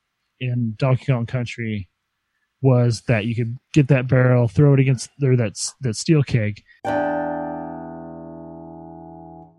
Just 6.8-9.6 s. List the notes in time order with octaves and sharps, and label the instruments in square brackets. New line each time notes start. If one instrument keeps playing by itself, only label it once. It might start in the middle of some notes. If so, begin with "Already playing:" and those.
[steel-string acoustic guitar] E2 D4 G5